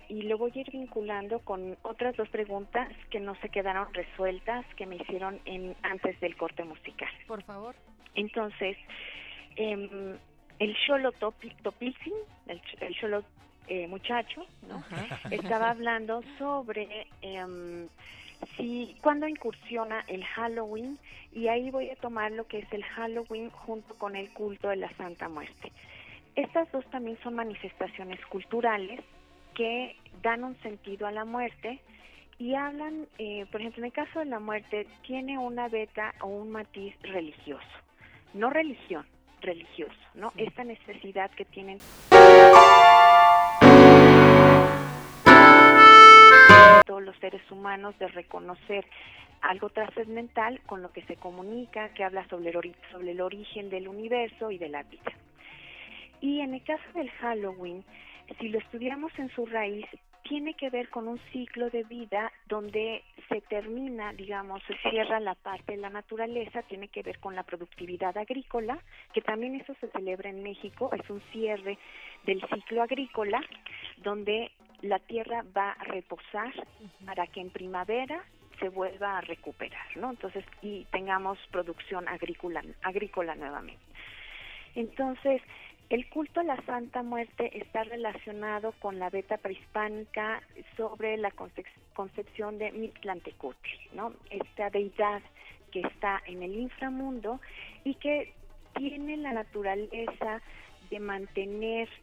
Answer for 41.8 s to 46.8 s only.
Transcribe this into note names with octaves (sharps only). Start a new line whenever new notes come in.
F#4 G4 A#4 C#5 G5
F5 A5 B5 C#6 D6
G1 D3 B3 C#4 F#4
C3 D4 E4 A4
A4
C5
G#3 D5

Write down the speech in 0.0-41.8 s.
y lo voy a ir vinculando con otras dos preguntas que no se quedaron resueltas que me hicieron en antes del corte musical. Por favor. Entonces, eh, el Cholo Topilzin, el, el eh, muchacho, ¿no? estaba hablando sobre eh, si cuando incursiona el Halloween y ahí voy a tomar lo que es el Halloween junto con el culto de la Santa Muerte. Estas dos también son manifestaciones culturales que dan un sentido a la muerte y hablan, eh, por ejemplo, en el caso de la muerte, tiene una beta o un matiz religioso, no religión, religioso, ¿no? Esta necesidad que tienen